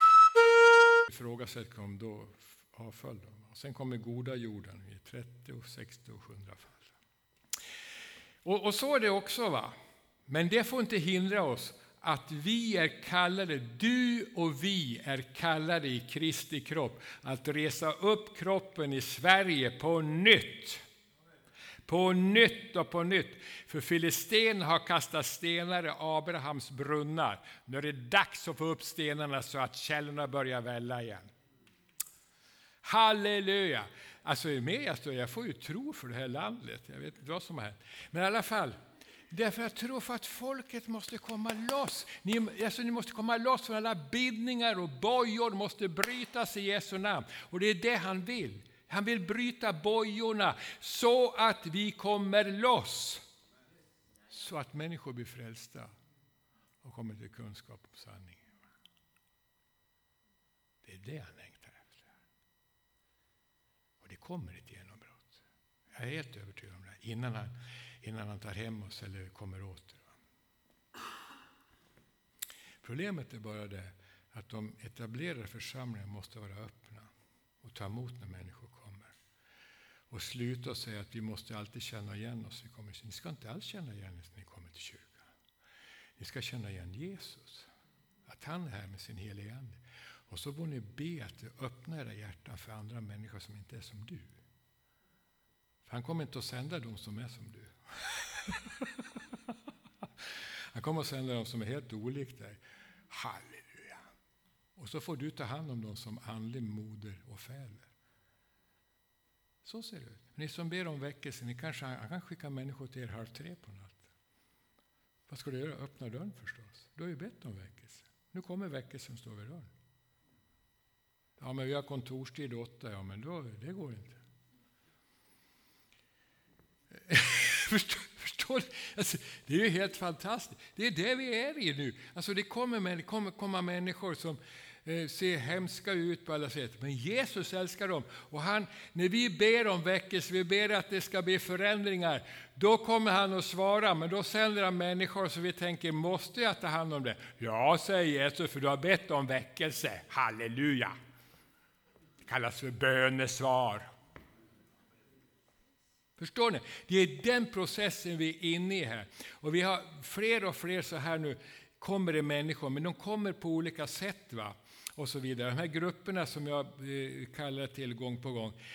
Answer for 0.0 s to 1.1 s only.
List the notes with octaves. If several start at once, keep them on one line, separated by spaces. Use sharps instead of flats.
E6
A#4